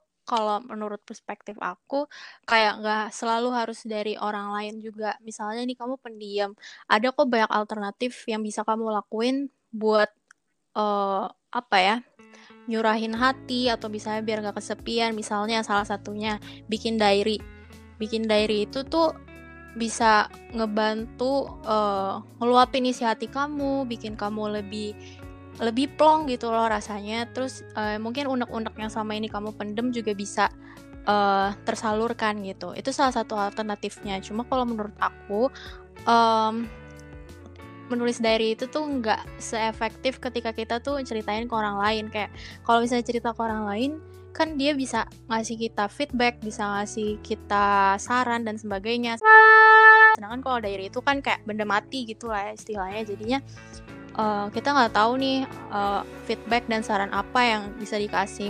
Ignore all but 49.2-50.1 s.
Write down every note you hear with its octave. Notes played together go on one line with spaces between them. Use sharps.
A4